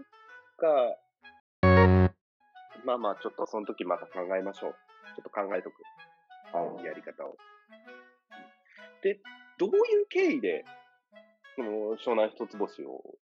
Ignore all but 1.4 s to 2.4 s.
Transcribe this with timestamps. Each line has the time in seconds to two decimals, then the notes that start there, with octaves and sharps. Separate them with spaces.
1.63 F#2 C#5
1.77 A#4